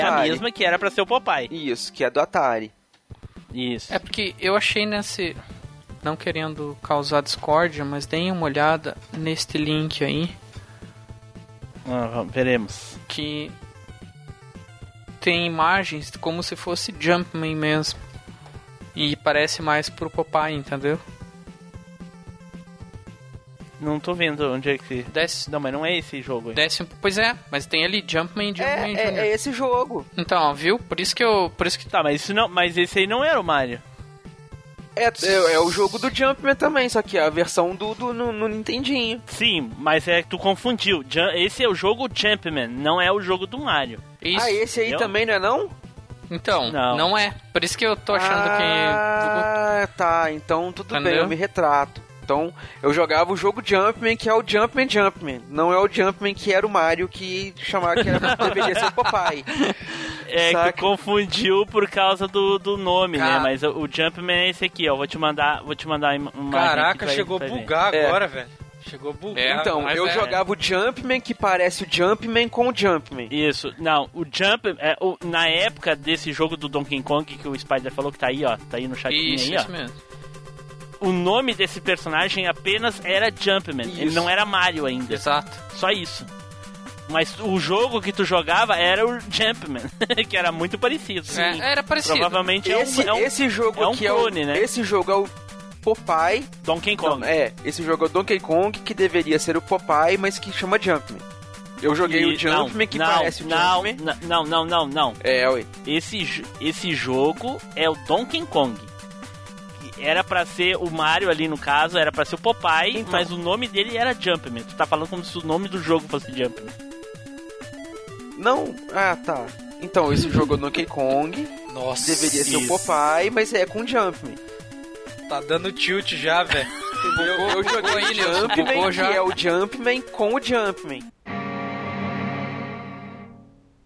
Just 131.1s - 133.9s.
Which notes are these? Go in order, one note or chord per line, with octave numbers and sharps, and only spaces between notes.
G#2 C#3 G3 A#3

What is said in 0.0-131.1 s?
é, a mesma que era para ser o Popeye. Isso, que é do Atari. Isso. É porque eu achei nesse não querendo causar discórdia, mas deem uma olhada neste link aí. Ah, veremos. Que tem imagens como se fosse Jumpman mesmo. E parece mais pro Popeye, entendeu? Não tô vendo onde é que. Desce. Não, mas não é esse jogo aí. Desce. Pois é, mas tem ali Jumpman e Jumpman é, Jr. É, é esse jogo. Então, viu? Por isso que eu. Por isso que. Tá, mas isso não. Mas esse aí não era o Mario. É, é, é o jogo do Jumpman também, só que é a versão do, do no, no Nintendinho. Sim, mas é que tu confundiu. Esse é o jogo Jumpman, não é o jogo do Mario. Isso. Ah, esse aí Eu- também não é não? Então, Não. não. é. Por isso que eu tô achando Ah, tá. Então tudo bem, Entendeu? eu me retrato. Então, eu jogava o jogo Jumpman, que é o Jumpman Jumpman. Não é o Jumpman que era o Mario, que chamava que era, deveria ser o Popeye. É Saca? que confundiu por causa do, do nome, né? Mas o, Jumpman é esse aqui, ó. Vou te mandar, vou te mandar uma Caraca, chegou a bugar É. agora, velho. Chegou a bugar. É, então, eu é. jogava o Jumpman, que parece o Jumpman com o Jumpman. Isso, não, o Jump, é, o- na época desse jogo do Donkey Kong que o Spider falou que tá aí, ó, tá aí no chatinho Isso, aí, ó. isso mesmo. O nome desse personagem apenas era Jumpman, ele Isso. não era Mario ainda. Exato. Só isso. Mas o jogo que tu jogava era o Jumpman, que era muito parecido. É, era parecido. Provavelmente Esse, é um, é um esse jogo é um clone, é o, né? Esse jogo é o Popeye. Donkey Kong. Não, é, esse jogo é o Donkey Kong, que deveria ser o Popeye, mas que chama Jumpman. Eu joguei E- o Jumpman, que não, parece o não, Jumpman. Não, não, não, não. É, ué. Esse, esse jogo é o Donkey Kong. Era pra ser o Mario ali no caso, era pra ser o Popeye, Então. mas o nome dele era Jumpman. Tu tá falando como se o nome do jogo fosse Jumpman. Não, ah, tá. Então, esse jogo é o Donkey Kong, Nossa, deveria ser o Isso. Popeye, mas é com Jumpman. Tá dando tilt já, velho. Eu, eu joguei o Jumpman, que já. é o Jumpman com o Jumpman.